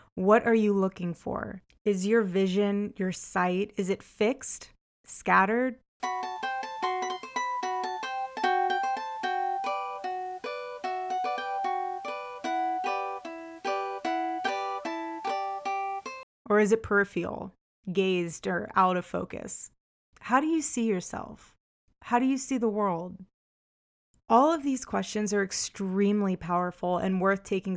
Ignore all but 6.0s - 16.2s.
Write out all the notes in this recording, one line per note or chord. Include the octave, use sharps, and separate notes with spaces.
F#4 B5
A5
C5 G5
A5
F#4 C6
B5
C6
C5
B5
F#4 B5
A5
C5 G5
A5
F#4 G5
G5
C5
A5
F#4 G5
B4 D5
F#4
B4 D5
F#4 E5
F#5
B4 D5
G5
F#4
B4 D5
E4 F#5
G4 B4 D5
E4
G4 B4 D5
E4 F#5
G4 B4 D5 G5
E4 A5
G4 B4 D5
G4
C5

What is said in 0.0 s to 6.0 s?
What are you looking for? Is your vision, your sight, is it fixed, scattered,